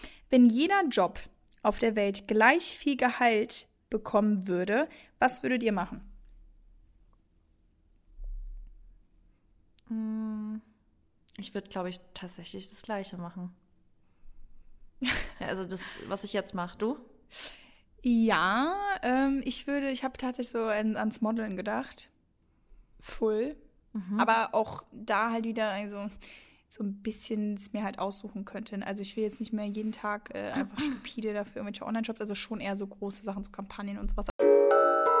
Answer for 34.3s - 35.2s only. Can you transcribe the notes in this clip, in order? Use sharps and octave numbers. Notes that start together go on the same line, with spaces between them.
D4 F4 G#4 A#4 C#5
D#5 G5 E6 F#6
A4 A#4 B5 E6